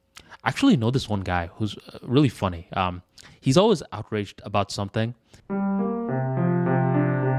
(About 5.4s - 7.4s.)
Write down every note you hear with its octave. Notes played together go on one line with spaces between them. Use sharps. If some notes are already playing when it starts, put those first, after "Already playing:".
G3
A#3
C3
F3
C3
D4
C3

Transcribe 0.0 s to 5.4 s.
I actually know this one guy who's uh, really funny. Um, he's always outraged about something,